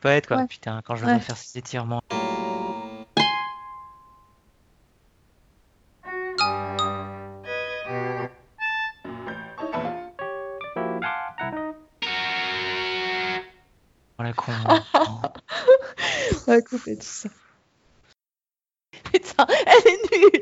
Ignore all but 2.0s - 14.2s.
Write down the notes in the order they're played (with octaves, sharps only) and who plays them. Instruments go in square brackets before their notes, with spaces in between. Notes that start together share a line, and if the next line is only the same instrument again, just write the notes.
[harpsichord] A2 A#3 [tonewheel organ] F#3 G3 F4 [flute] A#5
[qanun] G#5 C6
[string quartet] F#4
[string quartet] G2 G3 [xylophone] G#5 D#6 F6
[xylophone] D#6
[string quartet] B4 D#5 G#6
B2 G4
[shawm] A5
[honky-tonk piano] F#2 A#2
A1 G6
D#4 E4 C#5 A5 C#6
A#1 E2 B4 E5 A5 C#7
F4
[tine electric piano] G4 C#5
D5 D6
F3 A#3 E4 F#4 G4
F5 F#5 G#5 A5 C6 D6
C2 E4 F#5 A#5
D#4 D#5
[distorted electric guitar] F#4 A#4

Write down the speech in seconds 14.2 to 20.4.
à la con. Ouais, couper tout ça. Putain, elle est nulle.